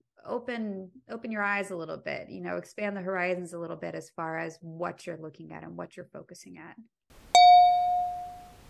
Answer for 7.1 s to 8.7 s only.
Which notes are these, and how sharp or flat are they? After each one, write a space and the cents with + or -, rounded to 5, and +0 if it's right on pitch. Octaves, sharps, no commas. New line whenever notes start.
F5 +45